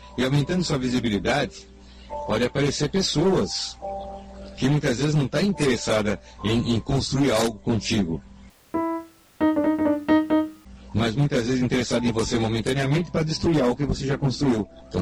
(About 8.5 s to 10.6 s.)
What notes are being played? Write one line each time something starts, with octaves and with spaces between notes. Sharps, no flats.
E4
D#4
D4
D#4
D#4
D4
D#4
D#4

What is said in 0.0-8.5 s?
E aumentando sua visibilidade, pode aparecer pessoas que muitas vezes não está interessada em, em, construir algo contigo,